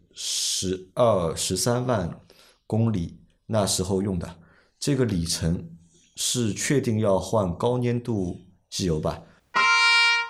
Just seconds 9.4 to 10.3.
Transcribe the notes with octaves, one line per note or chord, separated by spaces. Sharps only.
A#4 C6 E6 F6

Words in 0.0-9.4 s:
十二十三万公里那时候用的，这个里程是确定要换高粘度机油吧？